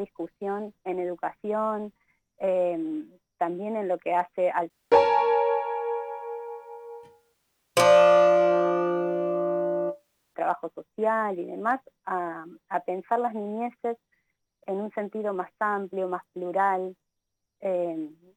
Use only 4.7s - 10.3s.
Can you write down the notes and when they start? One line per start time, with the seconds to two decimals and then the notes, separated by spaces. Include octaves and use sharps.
4.92 A#4 C#5 G#5 A5
7.77 F3 D4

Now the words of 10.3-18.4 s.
trabajo social y demás, a, a pensar las niñeces en un sentido más amplio, más plural, eh,